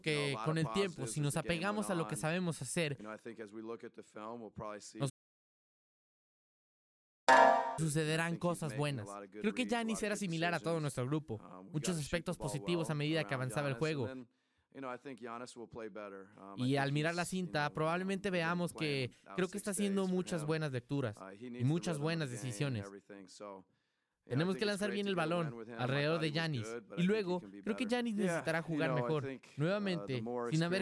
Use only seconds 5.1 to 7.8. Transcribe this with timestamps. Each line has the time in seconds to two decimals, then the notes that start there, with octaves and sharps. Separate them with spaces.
7.28 C3
7.33 G3
7.37 A#3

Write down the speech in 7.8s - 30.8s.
sucederán cosas buenas. Creo que Giannis era similar a todo nuestro grupo. Muchos aspectos positivos a medida que avanzaba el juego. Y al mirar la cinta, probablemente veamos que creo que está haciendo muchas buenas lecturas y muchas buenas decisiones. Tenemos que lanzar bien el balón alrededor de Yanis. Y luego, creo que Yanis necesitará jugar mejor. Nuevamente, sin haber